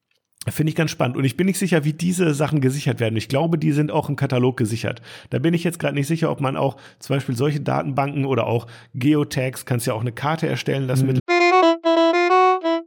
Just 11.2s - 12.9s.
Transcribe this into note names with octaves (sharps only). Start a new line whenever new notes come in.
F4
F4
F#4
E4
E4
E4
F4
F#4
E4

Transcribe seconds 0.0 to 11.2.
Finde ich ganz spannend. Und ich bin nicht sicher, wie diese Sachen gesichert werden. Ich glaube, die sind auch im Katalog gesichert. Da bin ich jetzt gerade nicht sicher, ob man auch zum Beispiel solche Datenbanken oder auch Geotags, kannst ja auch eine Karte erstellen lassen mit mhm.